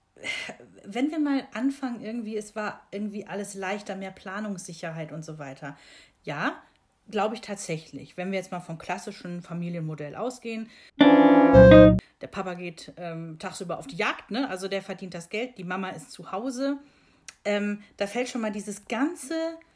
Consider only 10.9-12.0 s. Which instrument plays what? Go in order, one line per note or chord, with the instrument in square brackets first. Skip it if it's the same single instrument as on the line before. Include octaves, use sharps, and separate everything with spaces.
[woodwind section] E3 F3 C#4 [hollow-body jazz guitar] D4
[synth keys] C2 A#2 F#3 [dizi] C5
[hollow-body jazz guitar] D#4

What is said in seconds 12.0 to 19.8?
der Papa geht ähm, tagsüber auf die Jagd, ne? also der verdient das Geld, die Mama ist zu Hause. Ähm, da fällt schon mal dieses ganze,